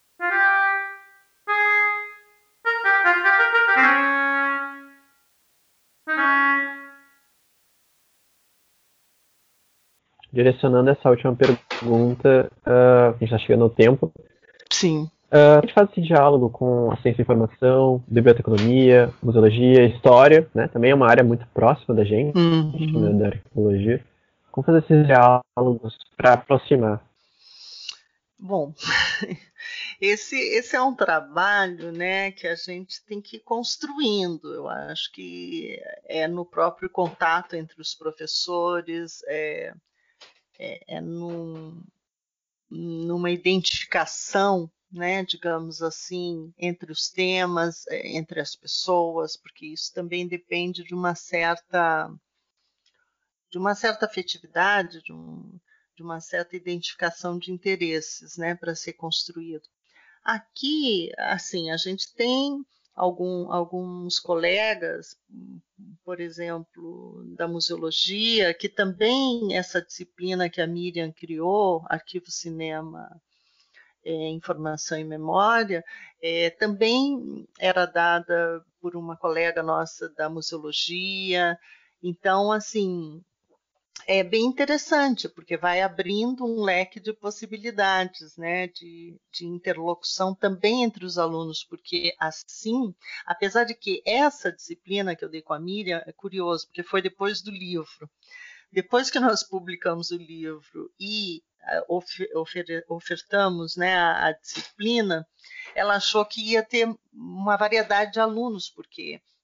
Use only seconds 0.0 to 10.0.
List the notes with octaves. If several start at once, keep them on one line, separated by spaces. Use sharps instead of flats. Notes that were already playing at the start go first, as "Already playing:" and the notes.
F4
G4
G#4
A#4
G4
F4
G4
A#4
A#4
G4
C4
C#4
D#4
C#4